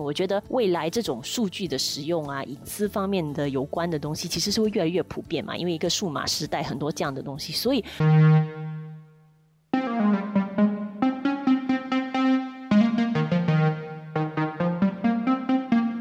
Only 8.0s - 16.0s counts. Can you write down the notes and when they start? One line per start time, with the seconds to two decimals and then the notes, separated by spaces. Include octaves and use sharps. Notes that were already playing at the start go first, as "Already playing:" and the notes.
Already playing: D#3
9.73 C4
9.87 A#3
10.00 G#3
10.13 G3
10.35 G3
10.58 G#3
11.02 C4
11.25 C#4
11.47 C4
11.69 C4
11.92 C4
12.14 C4
12.71 G#3
12.81 A#3
12.98 A#3
13.15 D#3
13.31 F3
13.48 D#3
14.15 D#3
14.37 D#3
14.60 F3
14.82 G3
15.04 A#3
15.27 C4
15.49 C4
15.72 A#3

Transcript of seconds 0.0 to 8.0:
我觉得未来这种数据的使用啊，隐私方面的有关的东西，其实是会越来越普遍嘛。因为一个数码时代，很多这样的东西，所以